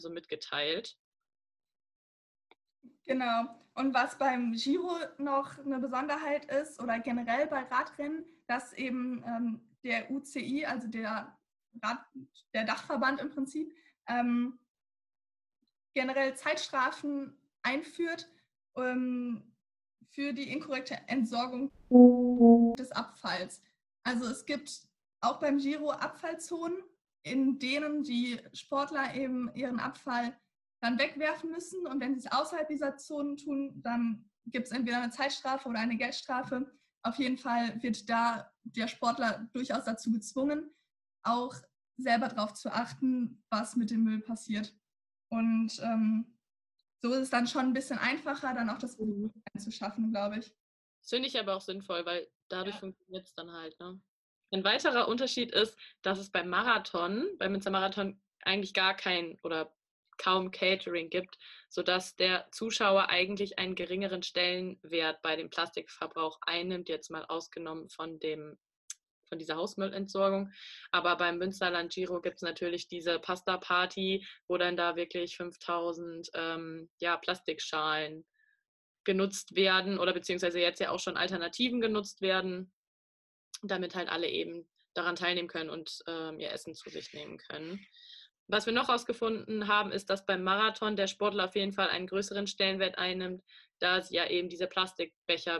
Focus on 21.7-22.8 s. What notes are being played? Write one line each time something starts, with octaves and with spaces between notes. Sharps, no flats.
B3
A#3